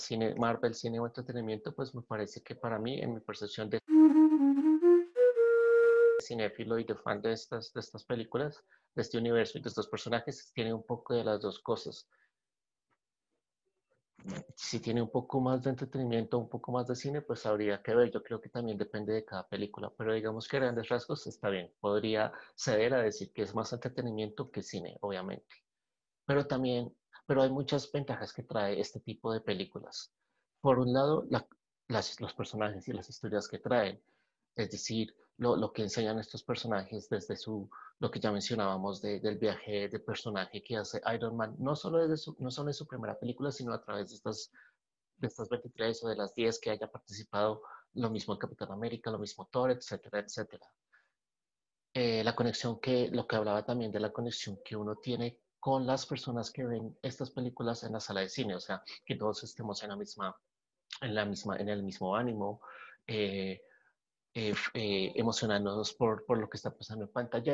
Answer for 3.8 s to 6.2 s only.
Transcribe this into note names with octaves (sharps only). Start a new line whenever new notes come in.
D#4
C#4
D#4
D#4
C#4
C#4
D#4
F4
B4
A#4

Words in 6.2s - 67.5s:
cinéfilo y de fan de estas, de estas películas, de este universo y de estos personajes, tiene un poco de las dos cosas. Si tiene un poco más de entretenimiento, un poco más de cine, pues habría que ver. Yo creo que también depende de cada película, pero digamos que grandes rasgos está bien. Podría ceder a decir que es más entretenimiento que cine, obviamente. Pero también, pero hay muchas ventajas que trae este tipo de películas por un lado, los personajes y las historias que traen, es decir, lo, que enseñan estos personajes desde su, lo que ya mencionábamos del viaje de personaje que hace Iron Man, no solo, desde su, no solo en su primera película, sino a través de estas, de estas 23 o de las 10 que haya participado, lo mismo el Capitán América, lo mismo Thor, etcétera, etcétera. Eh, la conexión que, lo que hablaba también de la conexión que uno tiene con las personas que ven estas películas en la sala de cine, o sea, que todos estemos en la misma en, la misma, en el mismo ánimo, eh, eh, eh, emocionándonos por, por, lo que está pasando en pantalla.